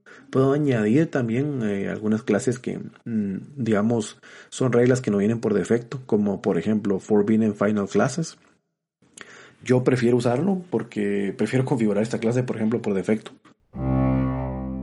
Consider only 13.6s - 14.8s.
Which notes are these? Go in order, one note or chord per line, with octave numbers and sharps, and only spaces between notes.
C2